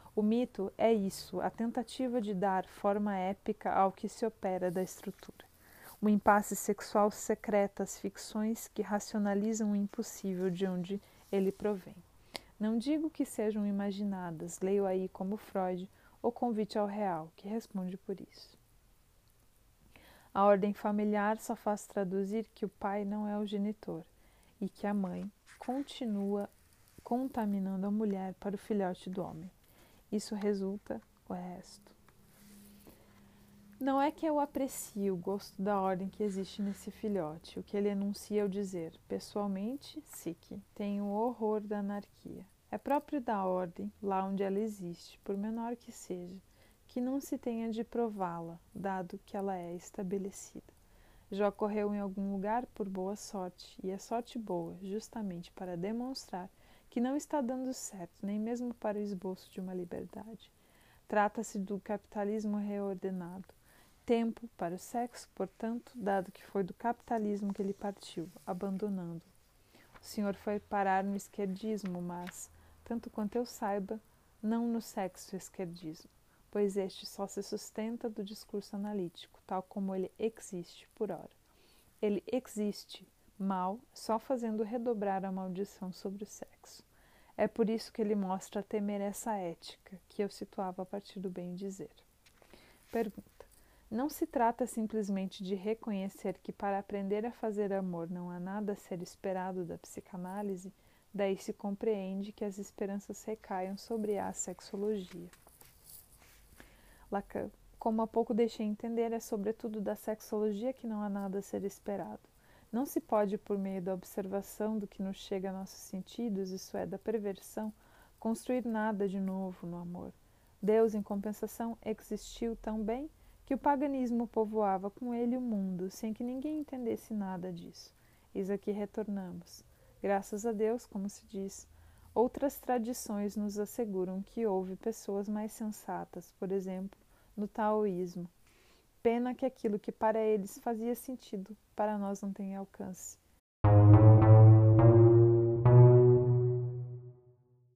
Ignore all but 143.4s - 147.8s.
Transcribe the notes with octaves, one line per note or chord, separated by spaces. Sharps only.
G#2
A2
A2
A#2
B2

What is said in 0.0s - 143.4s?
O mito é isso, a tentativa de dar forma épica ao que se opera da estrutura. O impasse sexual secreta as ficções que racionalizam o impossível de onde ele provém. Não digo que sejam imaginadas, leio aí como Freud o convite ao real, que responde por isso. A ordem familiar só faz traduzir que o pai não é o genitor e que a mãe continua contaminando a mulher para o filhote do homem. Isso resulta o resto. Não é que eu aprecie o gosto da ordem que existe nesse filhote, o que ele enuncia ao dizer, pessoalmente, Siki, tenho horror da anarquia. É próprio da ordem, lá onde ela existe, por menor que seja, que não se tenha de prová-la, dado que ela é estabelecida. Já ocorreu em algum lugar por boa sorte, e é sorte boa, justamente para demonstrar que não está dando certo, nem mesmo para o esboço de uma liberdade. Trata-se do capitalismo reordenado, tempo para o sexo, portanto, dado que foi do capitalismo que ele partiu, abandonando. O senhor foi parar no esquerdismo, mas, tanto quanto eu saiba, não no sexo esquerdismo, pois este só se sustenta do discurso analítico, tal como ele existe por ora. Ele existe, mal, só fazendo redobrar a maldição sobre o sexo. É por isso que ele mostra temer essa ética que eu situava a partir do bem dizer. Pergunta. Não se trata simplesmente de reconhecer que para aprender a fazer amor não há nada a ser esperado da psicanálise, daí se compreende que as esperanças recaiam sobre a sexologia. Lacan, como há pouco deixei entender, é sobretudo da sexologia que não há nada a ser esperado. Não se pode, por meio da observação do que nos chega a nossos sentidos, isso é, da perversão, construir nada de novo no amor. Deus, em compensação, existiu tão bem que o paganismo povoava com ele o mundo, sem que ninguém entendesse nada disso. Eis aqui retornamos. Graças a Deus, como se diz, outras tradições nos asseguram que houve pessoas mais sensatas, por exemplo, no taoísmo. Pena que aquilo que para eles fazia sentido, para nós não tem alcance,